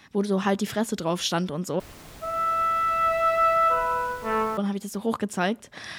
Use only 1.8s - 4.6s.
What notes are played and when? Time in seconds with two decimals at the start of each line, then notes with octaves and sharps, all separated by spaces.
2.24 E5
3.70 B4
4.24 A3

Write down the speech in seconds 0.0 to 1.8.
wo so halt die Fresse drauf stand und so.